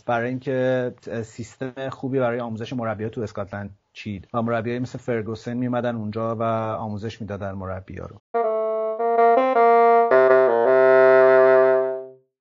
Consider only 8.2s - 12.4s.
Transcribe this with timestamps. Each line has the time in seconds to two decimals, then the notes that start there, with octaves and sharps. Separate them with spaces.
8.34 A#3
8.43 A3
8.99 A#3
9.17 A#3
9.37 C4
9.55 A#3
10.11 C3
10.29 C3
10.48 A#2
10.65 C3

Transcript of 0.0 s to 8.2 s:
برای اینکه سیستم خوبی برای آموزش مربیا تو اسکاتلند چید. و مربیای مثل فرگوسن میمدن اونجا و آموزش می‌دادن مربیا رو.